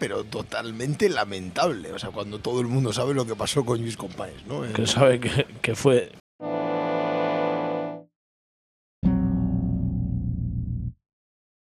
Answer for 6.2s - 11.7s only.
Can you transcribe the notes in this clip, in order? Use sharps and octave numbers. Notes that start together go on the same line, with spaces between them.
A2 E3 F3 B3 D4
E1 A#1 F#3 C4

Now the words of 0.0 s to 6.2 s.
pero totalmente lamentable. O sea, cuando todo el mundo sabe lo que pasó con Luis Companys, ¿no? que sabe que, que fue